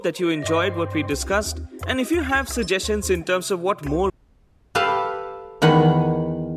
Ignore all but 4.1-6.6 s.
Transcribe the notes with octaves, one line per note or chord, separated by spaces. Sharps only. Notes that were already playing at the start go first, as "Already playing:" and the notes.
G4 A4 B4 F5 G5 A5
E2 D#3 F#5 G#5 B5